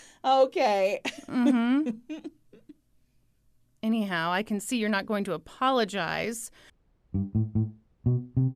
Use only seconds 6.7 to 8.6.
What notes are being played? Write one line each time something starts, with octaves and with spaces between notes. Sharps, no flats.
G2
A2
A2
B2
C3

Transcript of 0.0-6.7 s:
okay. Hmm. Anyhow, I can see you're not going to apologize.